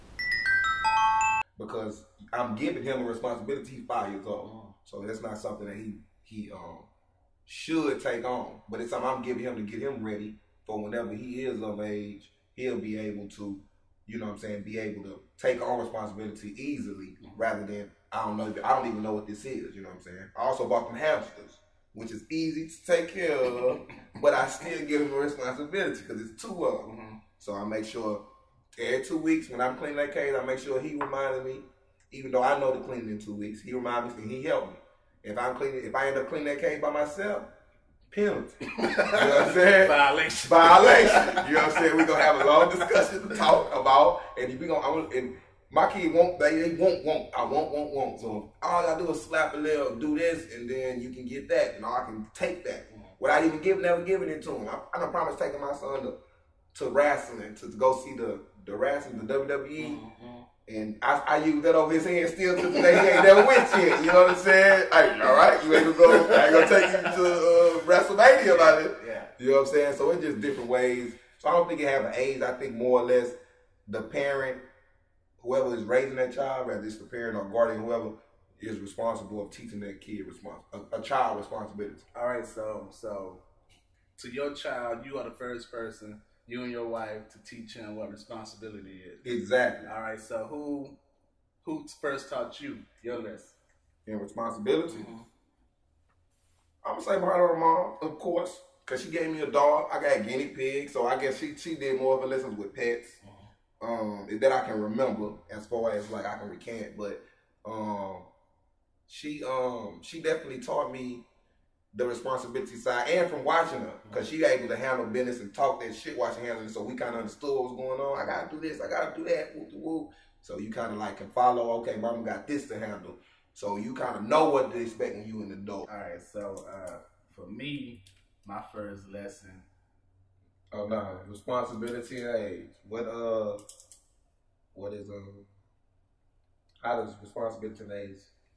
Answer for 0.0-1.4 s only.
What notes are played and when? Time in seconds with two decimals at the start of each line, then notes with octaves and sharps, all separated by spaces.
0.19 B6
0.32 A#6
0.46 G6
0.64 E6
0.85 A5
0.97 C#6
1.21 E7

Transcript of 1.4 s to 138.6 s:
because I'm giving him a responsibility. He's five years old, mm-hmm. so that's not something that he he um should take on. But it's something I'm giving him to get him ready for whenever he is of age. He'll be able to, you know, what I'm saying, be able to take on responsibility easily mm-hmm. rather than I don't know. I don't even know what this is. You know what I'm saying? I also bought them hamsters which is easy to take care of, but I still give him a responsibility because it's two of them. Mm-hmm. So I make sure every two weeks when I'm cleaning that cage, I make sure he reminded me, even though I know to clean it in two weeks, he reminded me and he helped me. If I'm cleaning, if I end up cleaning that cage by myself, penalty. you know what I'm saying? Violation. Violation. You know what I'm saying? We're gonna have a long discussion to talk about, and we gonna. I'm, and my kid won't. They, they won't want. I won't Won't. Won't. So all I do is slap a little, do this, and then you can get that, and I can take that without even giving, never giving it to him. I, I don't promise taking my son to to wrestling to, to go see the the wrestling, the WWE. Mm-hmm. And I, I use that over his hand still to today. He ain't never went yet. You know what I'm saying? Hey, all right, you ain't gonna go. I ain't gonna take you to uh, WrestleMania about it. Yeah. You know what I'm saying? So it's just different ways. So I don't think it have an age. I think more or less the parent, whoever is raising that child, whether it's the parent or guardian, whoever is responsible of teaching that kid respons- a, a child responsibility. All right, so so to your child, you are the first person, you and your wife, to teach him what responsibility is. Exactly. All right, so who who first taught you your lesson? And responsibility. I'm gonna say my her mom, of course, because she gave me a dog. I got a guinea pig, so I guess she she did more of her lessons with pets. Um, that I can remember as far as like I can recant, but um, she um she definitely taught me the responsibility side, and from watching her, because she able to handle business and talk that shit while she handling it, so we kind of understood what was going on. I gotta do this, I gotta do that, whoop, whoop, whoop. So you kind of like can follow. Okay, mama got this to handle, so you kind of know what to expect when you in the door. All right, so uh, for me, my first lesson. Oh no, responsibility and age. What uh, what is um, how does responsibility and age